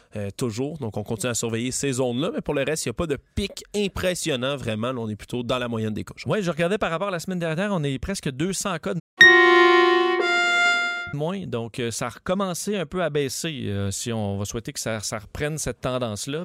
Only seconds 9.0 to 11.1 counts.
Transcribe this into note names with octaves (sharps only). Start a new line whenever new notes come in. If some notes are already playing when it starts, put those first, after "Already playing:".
F4 F#4 A#6
F5